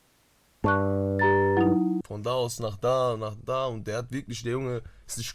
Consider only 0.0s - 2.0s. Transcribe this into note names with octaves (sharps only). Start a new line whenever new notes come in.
G2 A5 C#6 F#6
G4 A#5 A6
F#3 D#4 E4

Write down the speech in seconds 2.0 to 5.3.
Von da aus nach da, nach da und der hat wirklich, der Junge ist nicht